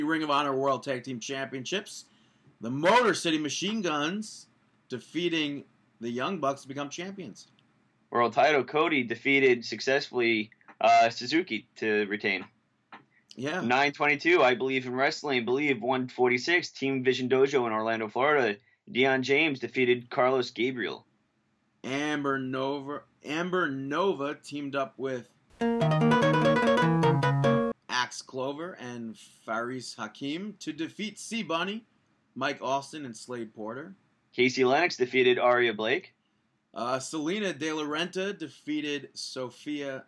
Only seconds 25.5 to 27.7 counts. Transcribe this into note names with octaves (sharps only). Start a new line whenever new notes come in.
A#3
D#3 E5
D#5
A#3
B4
D#3 C#5
B4
A#3 C#5
B4
A#3 C#5
B4
E3
C#3 A#4
C#3 B4
A#3 C#5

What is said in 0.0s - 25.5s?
Ring of Honor World Tag Team Championships, the Motor City Machine Guns defeating the Young Bucks to become champions. World title, Cody defeated successfully uh, Suzuki to retain. Yeah. 922, I believe in wrestling. Believe 146, Team Vision Dojo in Orlando, Florida. Dion James defeated Carlos Gabriel. Amber Nova Amber Nova teamed up with